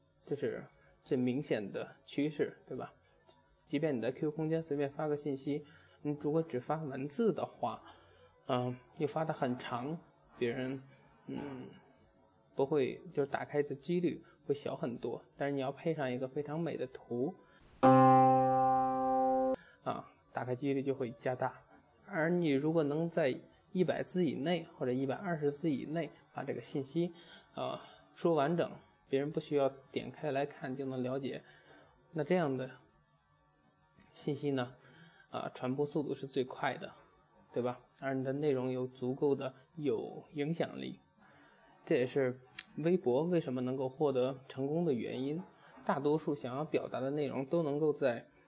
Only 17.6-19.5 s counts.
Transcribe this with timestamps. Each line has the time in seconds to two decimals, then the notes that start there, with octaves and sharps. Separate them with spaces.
17.83 C3 C4 G4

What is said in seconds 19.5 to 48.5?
啊，打开几率就会加大。而你如果能在一百字以内或者一百二十字以内把这个信息啊说完整。别人不需要点开来看就能了解，那这样的信息呢，啊，传播速度是最快的，对吧？而你的内容有足够的有影响力，这也是微博为什么能够获得成功的原因。大多数想要表达的内容都能够在